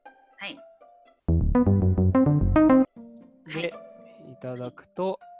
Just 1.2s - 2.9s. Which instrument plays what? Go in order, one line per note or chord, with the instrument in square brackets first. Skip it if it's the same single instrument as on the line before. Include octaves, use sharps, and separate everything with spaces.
[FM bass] E2
D1
B3
G2
F#2
F#2
C4
D3
F#1
D#4
C4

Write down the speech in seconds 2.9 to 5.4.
でいただくと、